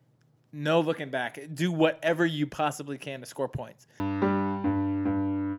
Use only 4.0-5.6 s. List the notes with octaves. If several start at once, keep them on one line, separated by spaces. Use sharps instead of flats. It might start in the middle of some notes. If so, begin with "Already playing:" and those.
Already playing: G2
G3
G2
G2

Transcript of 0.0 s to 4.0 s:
No looking back. Do whatever you possibly can to score points.